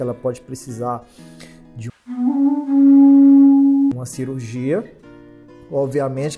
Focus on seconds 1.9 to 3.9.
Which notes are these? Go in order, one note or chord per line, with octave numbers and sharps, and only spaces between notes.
B3
D4
C#4
D4
C#4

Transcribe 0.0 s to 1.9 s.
ela pode precisar de